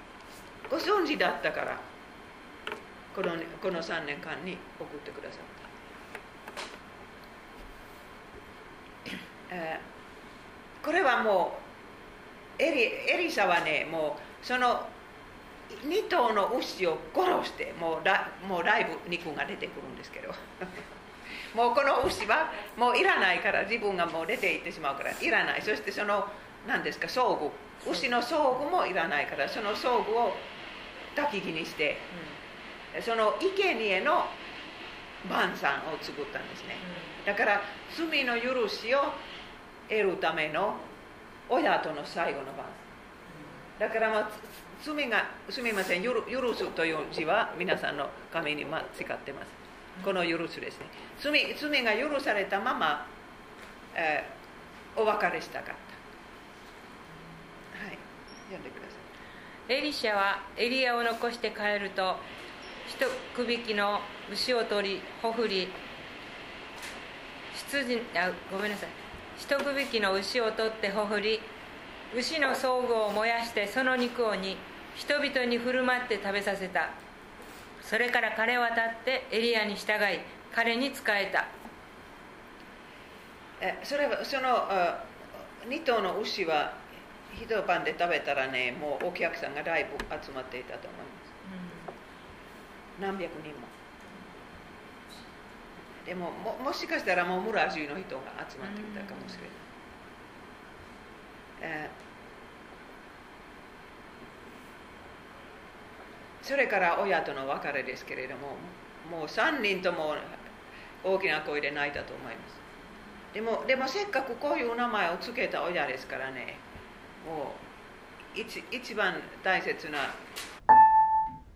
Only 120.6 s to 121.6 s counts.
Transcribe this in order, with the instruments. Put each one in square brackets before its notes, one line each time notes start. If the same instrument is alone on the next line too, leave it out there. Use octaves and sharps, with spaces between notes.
[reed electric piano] A5